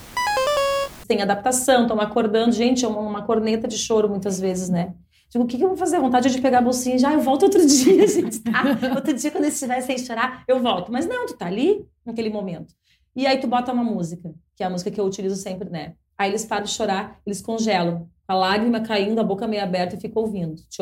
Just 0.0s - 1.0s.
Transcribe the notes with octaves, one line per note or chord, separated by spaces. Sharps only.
B5
G#5
C5
D5
C#5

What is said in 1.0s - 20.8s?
têm adaptação, estão acordando. Gente, é uma, uma, corneta de choro muitas vezes, né? Digo, o que, que eu vou fazer? Vontade de pegar a bolsinha já, eu volto outro dia, gente, tá? outro dia, quando eles estiverem sem chorar, eu volto. Mas não, tu tá ali naquele momento. E aí tu bota uma música, que é a música que eu utilizo sempre, né? Aí eles param de chorar, eles congelam. A lágrima caindo, a boca meio aberta e fica ouvindo, te